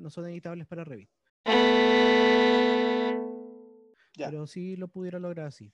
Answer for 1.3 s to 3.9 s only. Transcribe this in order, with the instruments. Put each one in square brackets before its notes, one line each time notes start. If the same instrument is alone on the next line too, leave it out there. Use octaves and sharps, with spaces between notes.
[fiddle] A3 B3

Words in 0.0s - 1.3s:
no son editables para Revit.